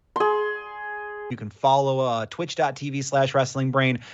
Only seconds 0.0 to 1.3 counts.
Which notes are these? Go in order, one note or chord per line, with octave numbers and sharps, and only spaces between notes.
G#4 C6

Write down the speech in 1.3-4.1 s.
you can follow uh, twitch.tv slash wrestling brain